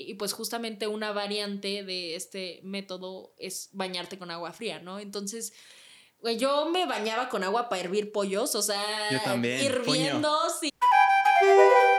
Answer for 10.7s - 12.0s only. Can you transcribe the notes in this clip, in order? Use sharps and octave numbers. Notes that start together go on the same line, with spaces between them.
B5
G5 G#5
G5
G5 G#5
F5
G4
F5
B4 D#5
C5
G5
B4